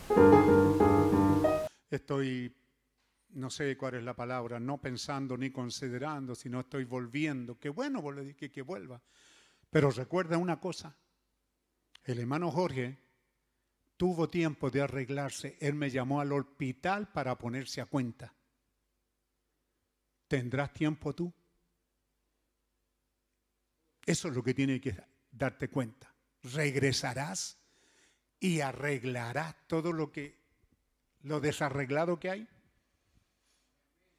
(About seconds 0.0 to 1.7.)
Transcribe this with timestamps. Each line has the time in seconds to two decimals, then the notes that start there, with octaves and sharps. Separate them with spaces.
0.10 G#4
0.16 G2 A#4
0.32 D#3 G#4
0.47 G2 A#4
0.64 D#3
0.80 G2 G#4
0.96 D#3
1.12 G2
1.28 D#3
1.44 D#5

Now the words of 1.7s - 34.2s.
estoy, no sé cuál es la palabra, no pensando ni considerando, sino estoy volviendo. Qué bueno, vos le dije que vuelva. Pero recuerda una cosa, el hermano Jorge tuvo tiempo de arreglarse. Él me llamó al hospital para ponerse a cuenta. ¿Tendrás tiempo tú? Eso es lo que tiene que darte cuenta. Regresarás y arreglarás todo lo que lo desarreglado que hay.